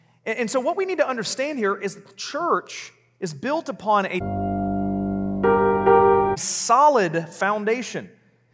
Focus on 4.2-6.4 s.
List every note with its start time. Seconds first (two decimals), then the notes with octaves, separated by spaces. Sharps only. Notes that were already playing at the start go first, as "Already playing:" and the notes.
Already playing: G1 G2 G3 F5
5.43 G4 A#4
5.86 G4 A#4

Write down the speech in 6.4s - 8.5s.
solid foundation.